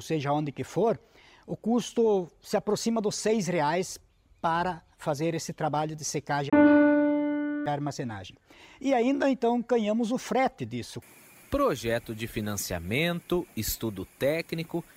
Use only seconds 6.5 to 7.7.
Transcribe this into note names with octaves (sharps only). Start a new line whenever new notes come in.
D4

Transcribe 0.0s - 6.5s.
seja onde que for, o custo se aproxima dos seis reais para fazer esse trabalho de secagem